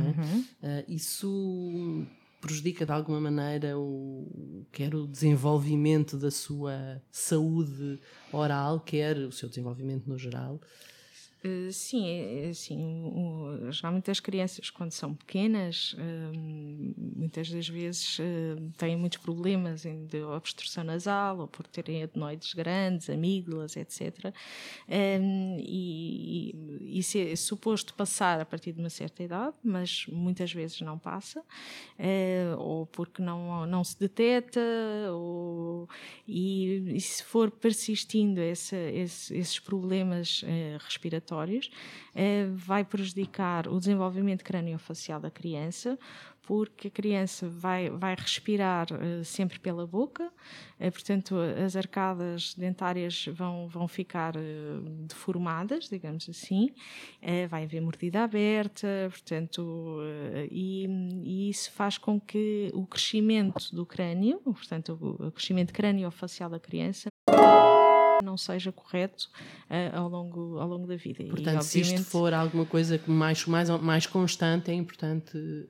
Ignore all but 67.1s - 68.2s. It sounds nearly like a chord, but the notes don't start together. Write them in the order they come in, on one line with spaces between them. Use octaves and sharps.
F5 E5 G#4 B5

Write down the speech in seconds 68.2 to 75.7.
não seja correto ao, longo, ao longo da vida. Portanto, e, se isto for alguma coisa mais, mais, mais constante, é importante